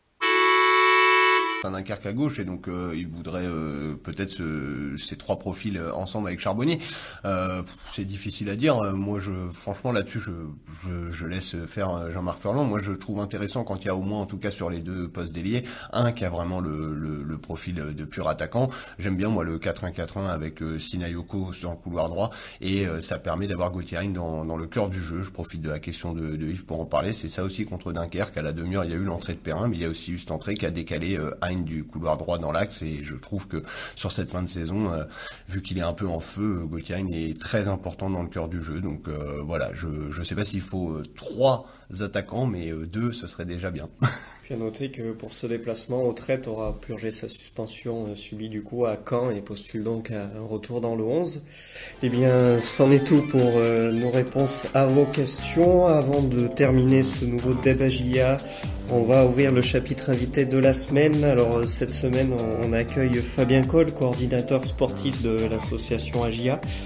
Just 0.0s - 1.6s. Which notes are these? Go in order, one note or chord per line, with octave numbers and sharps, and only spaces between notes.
E4 F#4 A4